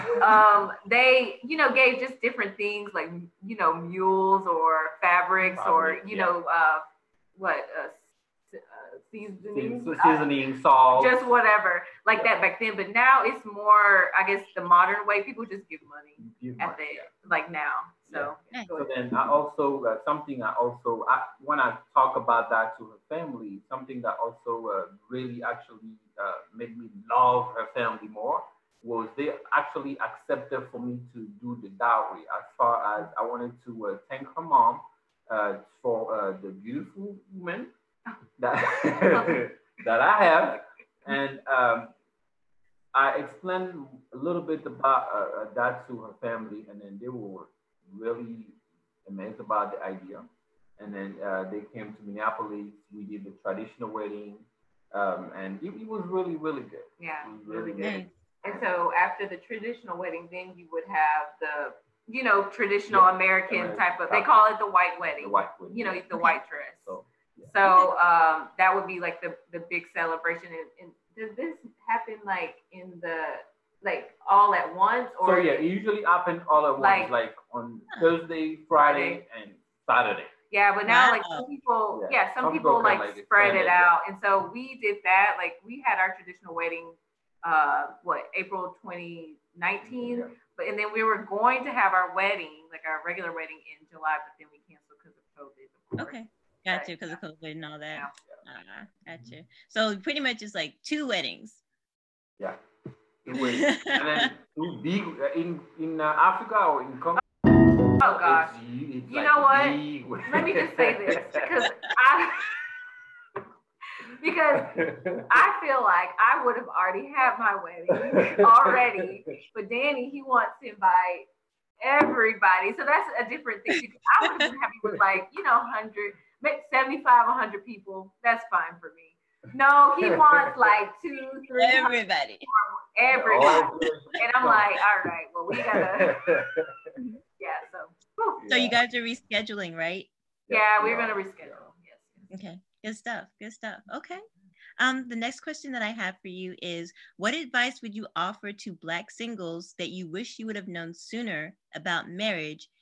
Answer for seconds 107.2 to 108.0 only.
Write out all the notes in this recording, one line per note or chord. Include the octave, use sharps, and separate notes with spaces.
C#2 F#2 A2 B3 E4 A#6
G2 B2 B4